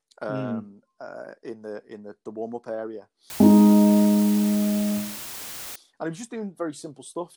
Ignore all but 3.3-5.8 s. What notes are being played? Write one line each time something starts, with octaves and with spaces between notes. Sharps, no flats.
G#3 D#4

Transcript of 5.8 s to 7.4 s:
and he was just doing very simple stuff.